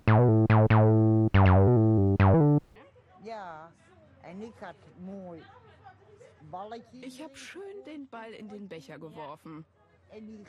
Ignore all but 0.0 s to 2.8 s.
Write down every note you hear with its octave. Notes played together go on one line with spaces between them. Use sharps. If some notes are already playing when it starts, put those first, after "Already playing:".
A2
B2
A2
A2
A2
G2
F#2
G2
B2
A2
G2
G2
E3
D3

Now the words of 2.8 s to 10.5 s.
Ja, en ik had mooi. Ich habe schön den Ball in den Becher geworfen.